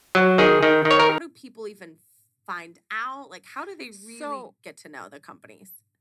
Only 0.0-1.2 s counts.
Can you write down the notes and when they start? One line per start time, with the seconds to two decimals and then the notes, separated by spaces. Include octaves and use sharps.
0.15 F#3
0.38 D#3 G#4
0.63 D#3
0.85 D#3
0.91 C#5
0.99 A#4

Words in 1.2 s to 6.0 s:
do people even find out? Like how do they really So- get to know the companies?